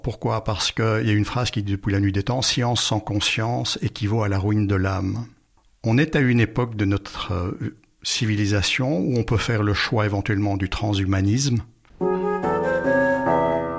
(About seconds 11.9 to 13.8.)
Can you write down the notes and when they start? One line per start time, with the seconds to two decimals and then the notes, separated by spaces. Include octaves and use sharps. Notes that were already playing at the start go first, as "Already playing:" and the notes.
12.01 F#3 G#4
12.22 G#4
12.43 E2 A4
12.63 C5
12.84 C3 C#5
13.26 E2 E5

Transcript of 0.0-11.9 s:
Pourquoi? Parce qu'il y a une phrase qui dit depuis la nuit des temps, science sans conscience équivaut à la ruine de l'âme. On est à une époque de notre euh, civilisation où on peut faire le choix éventuellement du transhumanisme,